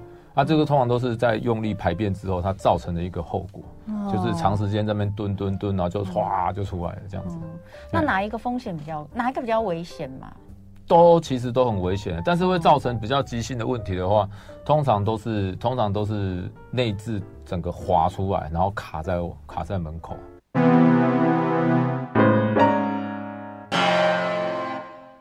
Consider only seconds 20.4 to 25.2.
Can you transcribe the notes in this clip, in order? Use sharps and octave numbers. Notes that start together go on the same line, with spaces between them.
C3 E3 B3
A2 C#3 G#3 B4 C5
G#2 C#4 D5 A#5
F2 A2 C3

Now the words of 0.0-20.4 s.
那这个通常都是在用力排便之后，它造成的一个后果，就是长时间在那边蹲蹲蹲，然后就唰就出来了这样子。那哪一个风险比较，哪一个比较危险嘛？都其实都很危险，但是会造成比较急性的问题的话，通常都是通常都是内痔整个滑出来，然后卡在卡在门口。